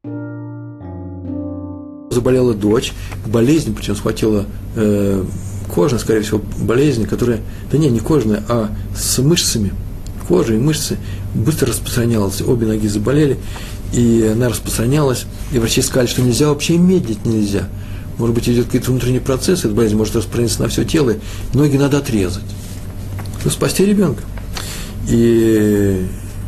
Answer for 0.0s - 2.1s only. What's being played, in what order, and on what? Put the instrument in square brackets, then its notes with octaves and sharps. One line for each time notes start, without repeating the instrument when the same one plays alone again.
[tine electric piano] A#2 [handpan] D4 A#4
[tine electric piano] F#2 F3 C#4
[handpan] C4 D4